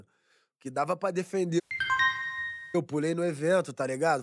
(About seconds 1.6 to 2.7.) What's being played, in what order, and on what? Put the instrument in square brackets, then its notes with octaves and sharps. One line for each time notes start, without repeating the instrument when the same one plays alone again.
[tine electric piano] C7
G6
C6
A#6